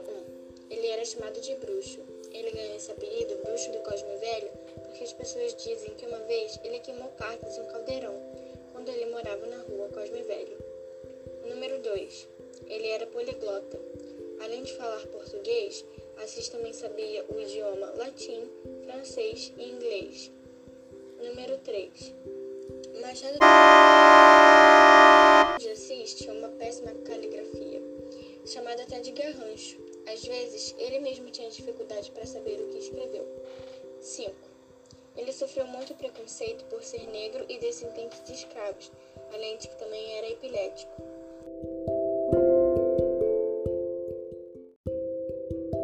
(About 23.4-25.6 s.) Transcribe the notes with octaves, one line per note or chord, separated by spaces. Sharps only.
D4 E4 F4 G4 D#5 C6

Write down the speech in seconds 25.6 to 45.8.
de Assis tinha uma péssima caligrafia, chamada até de garrancho. Às vezes, ele mesmo tinha dificuldade para saber o que escreveu. 5. Ele sofreu muito preconceito por ser negro e descendente de escravos, além de que também era epilético.